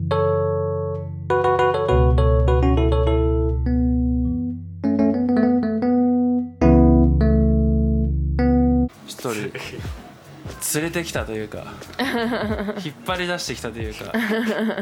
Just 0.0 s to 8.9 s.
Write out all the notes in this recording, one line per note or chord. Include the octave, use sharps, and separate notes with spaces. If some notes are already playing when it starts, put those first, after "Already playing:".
Already playing: F#2 C#3 E3
A4 C#5
F#4 B4
F#4 B4
F#4 B4
A4 C#5
C#2 B2 F#4 B4
A4 C#5
F#4 B4
C#4 F#4
E4 A4
A4 C#5
E4 A4
B3
F#2 E3
A3 C#4
A3 C#4
B3
B3
A3
B3
A3
B3
C#2 C#3 E3 B3 E4
A3
B3